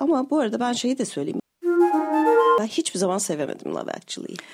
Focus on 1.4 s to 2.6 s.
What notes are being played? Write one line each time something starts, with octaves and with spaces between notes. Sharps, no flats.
F4
G#5
D#4
A5
A#4
C6